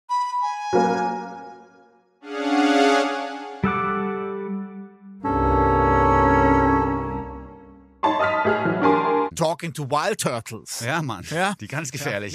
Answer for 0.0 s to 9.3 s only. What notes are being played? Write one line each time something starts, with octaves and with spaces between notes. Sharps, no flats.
B5
G#5
F#3 A#3
C#4 D4 G#4 F5 F#5
G3 A4 F#5 D6
C2 G2 A#3 C#4 A4
D#4 C#5 A5 B5 C6
D#5 A5 D#6 F6 B6
A2 G#4 F6
E3 F#3
D4 G4 A#4 G#5 A5 C6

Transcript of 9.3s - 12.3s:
Ja. Talking to Wild Turtles. Ja, Mann. Ja. Die ganz gefährlichen.